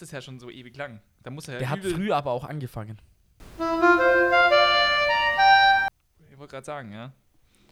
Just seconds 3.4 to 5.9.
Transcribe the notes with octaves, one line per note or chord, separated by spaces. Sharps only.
E4
F4
C5
F5
D5
A#5
G5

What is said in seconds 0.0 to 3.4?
es ja schon so ewig lang. Da muss er Der hat früh aber auch angefangen.